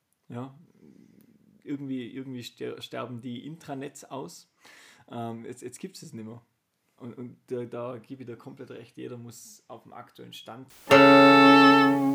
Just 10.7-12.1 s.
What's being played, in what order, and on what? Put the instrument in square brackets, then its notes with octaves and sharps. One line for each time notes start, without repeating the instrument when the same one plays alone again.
[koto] C#3 [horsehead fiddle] C#4 [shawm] A4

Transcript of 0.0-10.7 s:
Ja, irgendwie, irgendwie sterben die Intranets aus. Ähm, jetzt jetzt gibt es es nicht mehr. Und, und da, da gebe ich dir komplett recht, jeder muss auf dem aktuellen Stand